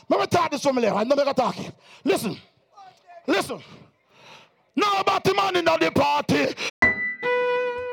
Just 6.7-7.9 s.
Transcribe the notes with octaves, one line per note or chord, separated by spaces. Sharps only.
B6
B4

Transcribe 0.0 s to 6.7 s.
Let me talk this me. I know me talk. Listen. Listen. Now about the man in the party.